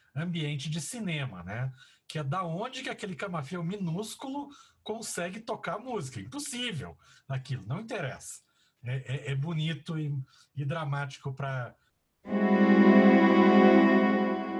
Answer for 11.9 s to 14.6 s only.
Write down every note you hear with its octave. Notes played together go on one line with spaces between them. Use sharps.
G3 G#3 C4 E4 F#4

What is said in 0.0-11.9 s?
ambiente de cinema, né? Que é da onde que aquele camafeu minúsculo consegue tocar música. Impossível aquilo, não interessa. É, é, é bonito e, e dramático para